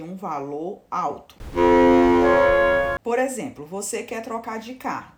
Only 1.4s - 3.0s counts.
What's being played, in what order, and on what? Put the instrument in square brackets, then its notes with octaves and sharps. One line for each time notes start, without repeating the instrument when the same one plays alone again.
[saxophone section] F2
[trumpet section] F4 C#5